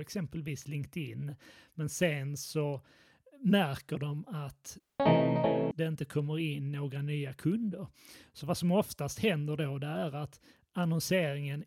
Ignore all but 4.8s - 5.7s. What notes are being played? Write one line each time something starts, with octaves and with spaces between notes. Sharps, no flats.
C#4
C3 E3 A3 D#4
D#4
C3 E3 A3 C#4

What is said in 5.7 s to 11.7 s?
det inte kommer in några nya kunder. Så vad som oftast händer då det är att annonseringen